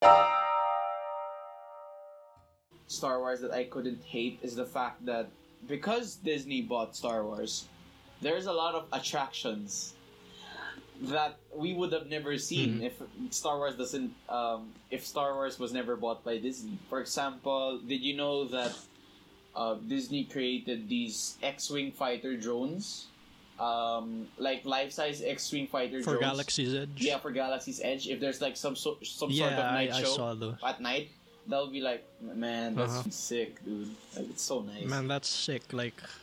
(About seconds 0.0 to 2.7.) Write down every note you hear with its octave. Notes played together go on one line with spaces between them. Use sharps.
D5 F5 G5 A#5 D#6 E6